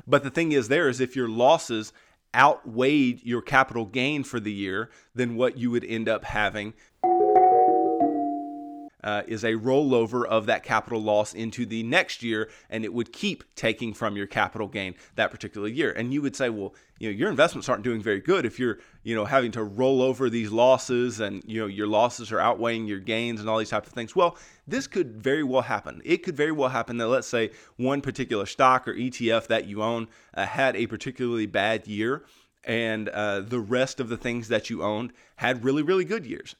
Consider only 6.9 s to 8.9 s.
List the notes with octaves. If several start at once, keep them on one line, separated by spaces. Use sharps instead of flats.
F4 F#5
G#4 C5
F#4 F#5
A#4 D5
E4
G4 A#4
D4 F5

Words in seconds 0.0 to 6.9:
But the thing is, there is if your losses outweighed your capital gain for the year, then what you would end up having